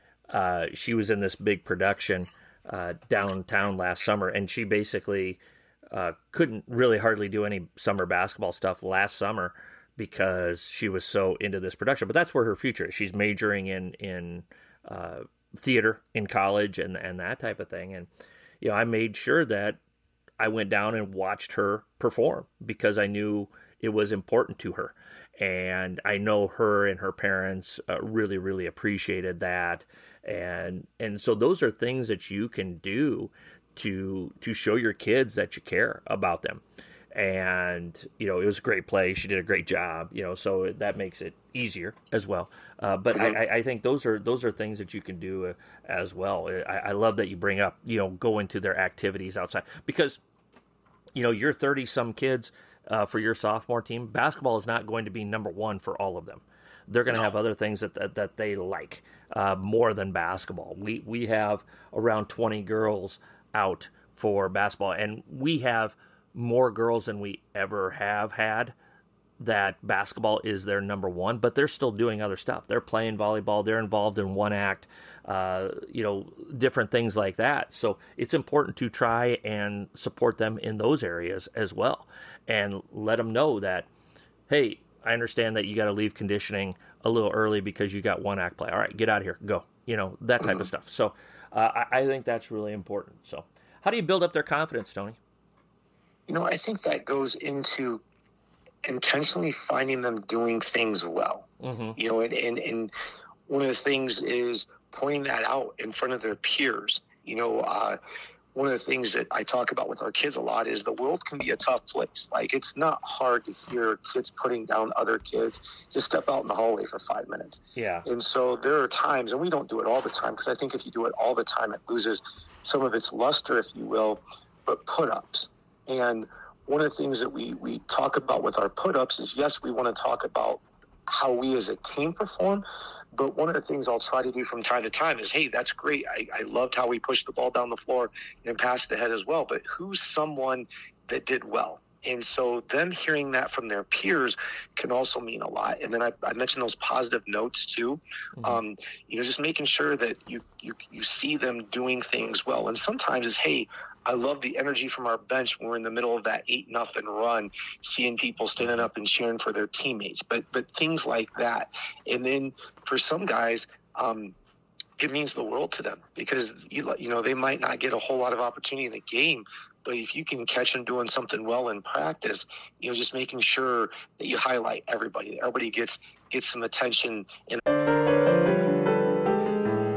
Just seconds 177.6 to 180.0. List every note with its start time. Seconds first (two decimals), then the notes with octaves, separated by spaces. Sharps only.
177.66 D3 C5 D5
177.86 D3 A#4 C5
178.07 D3 B4 C#5
178.26 F3 C5 D5
178.46 G3 B4 C#5
178.66 D3
178.86 G3 A4 B4
179.06 D3
179.25 G#3 G4 A4
179.46 G#3
179.65 A2